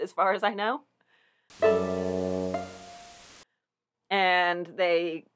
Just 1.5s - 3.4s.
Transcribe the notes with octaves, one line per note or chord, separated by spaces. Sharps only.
F#2 G3 A4 E5
F5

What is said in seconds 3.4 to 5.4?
And they